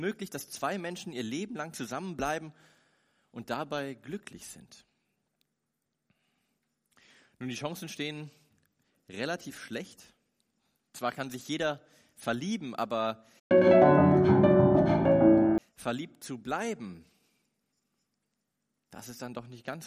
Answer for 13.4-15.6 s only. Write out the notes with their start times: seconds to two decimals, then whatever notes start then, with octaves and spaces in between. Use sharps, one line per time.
13.51 F#3 C#5
13.61 C#5
13.67 F#3 E5
13.82 D3 F#5
13.97 F#2
14.12 F#3
14.28 C#2
14.43 F#3 D5
14.59 C#2
14.74 A1
14.89 A1
15.05 A1 C#5
15.20 A2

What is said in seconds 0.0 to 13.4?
möglich, dass zwei Menschen ihr Leben lang zusammenbleiben und dabei glücklich sind? Nun, die Chancen stehen relativ schlecht. Zwar kann sich jeder verlieben, aber